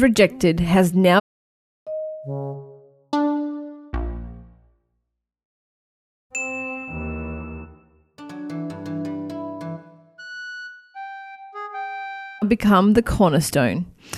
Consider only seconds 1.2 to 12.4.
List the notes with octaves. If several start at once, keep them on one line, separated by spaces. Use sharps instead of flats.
D#5
C#3
D4
A#1
C4 E7
D#2 E3
D4
F#3
E3
G2
E3
G3
E4
E3
F#6
G5
G#4
G5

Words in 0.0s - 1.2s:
rejected has now